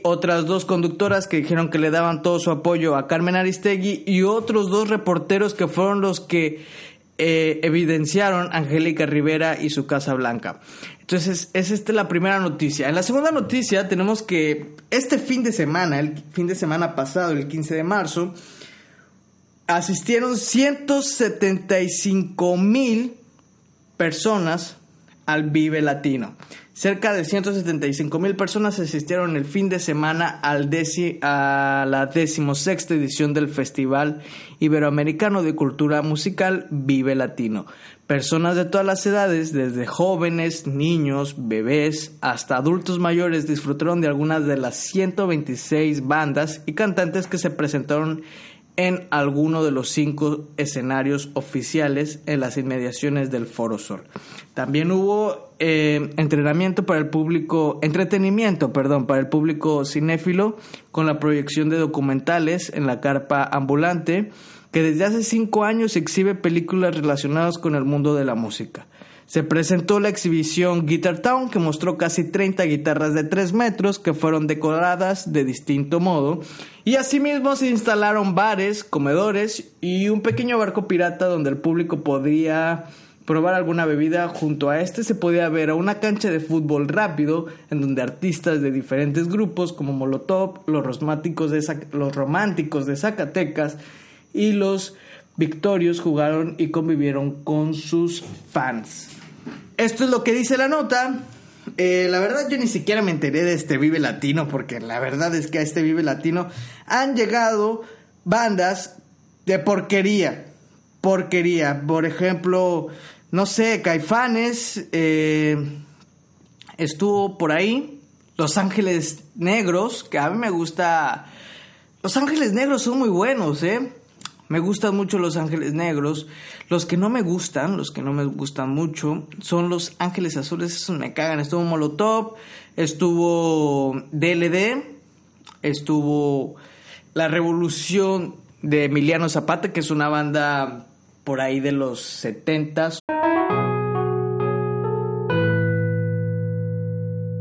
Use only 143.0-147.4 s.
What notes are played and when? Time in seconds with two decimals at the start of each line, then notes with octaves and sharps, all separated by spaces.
143.09 D#4
143.23 E4
143.36 F#4
143.50 B2 F#3 G#4
143.95 F#4
144.39 B2 F#3 G#4
144.84 A4
145.29 A2 E3 B4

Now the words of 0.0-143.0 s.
otras dos conductoras que dijeron que le daban todo su apoyo a Carmen Aristegui y otros dos reporteros que fueron los que eh, evidenciaron Angélica Rivera y su Casa Blanca. Entonces, es esta la primera noticia. En la segunda noticia tenemos que este fin de semana, el fin de semana pasado, el 15 de marzo, asistieron 175 mil personas al Vive Latino. Cerca de 175 mil personas asistieron el fin de semana al a la decimosexta edición del Festival Iberoamericano de Cultura Musical Vive Latino. Personas de todas las edades, desde jóvenes, niños, bebés, hasta adultos mayores, disfrutaron de algunas de las 126 bandas y cantantes que se presentaron en alguno de los cinco escenarios oficiales en las inmediaciones del Foro Sol. También hubo eh, entrenamiento para el público, entretenimiento, perdón, para el público cinéfilo con la proyección de documentales en la carpa ambulante que desde hace cinco años exhibe películas relacionadas con el mundo de la música. Se presentó la exhibición Guitar Town que mostró casi 30 guitarras de 3 metros que fueron decoradas de distinto modo y asimismo se instalaron bares, comedores y un pequeño barco pirata donde el público podía probar alguna bebida. Junto a este se podía ver a una cancha de fútbol rápido en donde artistas de diferentes grupos como Molotov, los románticos de, los románticos de Zacatecas y los Victorios jugaron y convivieron con sus fans. Esto es lo que dice la nota. Eh, la verdad yo ni siquiera me enteré de este Vive Latino porque la verdad es que a este Vive Latino han llegado bandas de porquería. porquería. Por ejemplo, no sé, Caifanes eh, estuvo por ahí. Los Ángeles Negros, que a mí me gusta. Los Ángeles Negros son muy buenos, ¿eh? Me gustan mucho los Ángeles Negros. Los que no me gustan, los que no me gustan mucho, son los Ángeles Azules. Esos me cagan. Estuvo Molotov, estuvo DLD, estuvo La Revolución de Emiliano Zapata, que es una banda por ahí de los 70s,